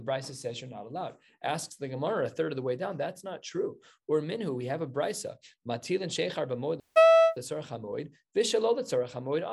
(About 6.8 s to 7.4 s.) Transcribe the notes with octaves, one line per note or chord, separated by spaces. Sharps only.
E5